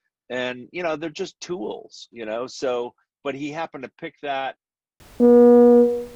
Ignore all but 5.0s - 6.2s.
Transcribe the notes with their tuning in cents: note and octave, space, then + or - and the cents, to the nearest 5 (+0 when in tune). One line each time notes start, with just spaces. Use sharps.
B3 -40